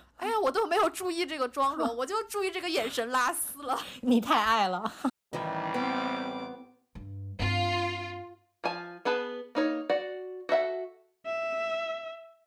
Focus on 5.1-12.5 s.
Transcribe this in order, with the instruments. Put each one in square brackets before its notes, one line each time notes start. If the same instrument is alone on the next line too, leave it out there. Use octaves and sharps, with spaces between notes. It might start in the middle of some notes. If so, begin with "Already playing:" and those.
[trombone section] A1 G3 [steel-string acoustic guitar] D#3 E3
[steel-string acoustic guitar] B3 [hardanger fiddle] C4 D6
[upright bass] G2
[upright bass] G2 C4 [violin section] F4
[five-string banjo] F3 F4 G#5 A5
B3 G#4 B4 A5
A#3 D#4 C#5
F#4 D5 F#5
F#4 A4 E5 F#5
[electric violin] E5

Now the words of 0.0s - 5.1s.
哎呀，我都没有注意这个妆容，我就注意这个眼神拉丝了。你太爱了，